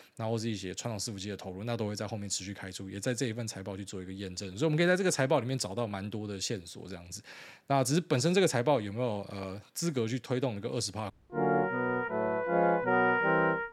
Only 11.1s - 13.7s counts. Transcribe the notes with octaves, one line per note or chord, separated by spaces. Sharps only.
D3 F#3 A#3 C#4 F4 A#4
B2 F#3 B3
A2 F#3 A3 B4
F3 G#3 C#4 F4
B2 F#3 B3 A#4
E3 G3 C4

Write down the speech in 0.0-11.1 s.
然后是一些传统伺服器的投入，那都会在后面持续开出，也在这一份财报去做一个验证，所以我们可以在这个财报里面找到蛮多的线索，这样子。那只是本身这个财报有没有呃资格去推动一个二十趴？